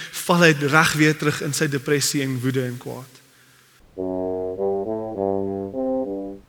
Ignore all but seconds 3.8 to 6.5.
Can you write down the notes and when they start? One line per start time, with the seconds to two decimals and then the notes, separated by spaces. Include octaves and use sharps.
3.97 F#2
4.56 G2
4.85 A2
5.14 G2
5.74 C3
6.04 G2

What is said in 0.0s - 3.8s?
val hy reg weer terug in sy depressie en woede en kwaad.